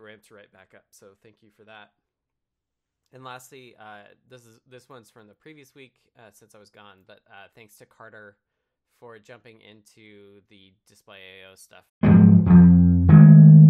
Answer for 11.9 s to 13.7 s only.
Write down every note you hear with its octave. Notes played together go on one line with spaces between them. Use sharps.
G#2 F3 F#3 G#3
F2 F3
D#3 G#3 A3